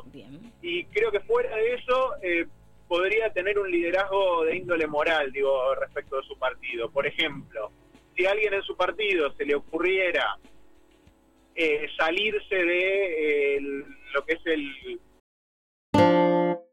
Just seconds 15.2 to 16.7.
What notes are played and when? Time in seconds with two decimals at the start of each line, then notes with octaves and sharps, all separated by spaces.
15.94 F3 D4